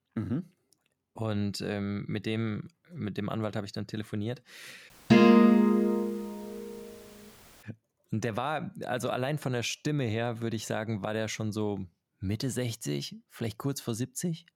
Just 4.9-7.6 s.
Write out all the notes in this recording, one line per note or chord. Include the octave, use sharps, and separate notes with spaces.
G#3 A#3 F4